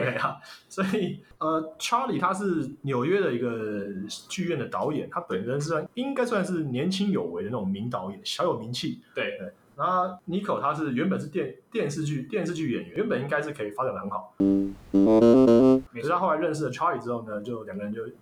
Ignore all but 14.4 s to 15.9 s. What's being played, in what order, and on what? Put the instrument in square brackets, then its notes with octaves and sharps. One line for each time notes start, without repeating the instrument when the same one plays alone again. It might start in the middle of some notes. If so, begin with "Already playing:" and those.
Already playing: [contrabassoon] G2
G2
A2
A#2
C3
A#2
C3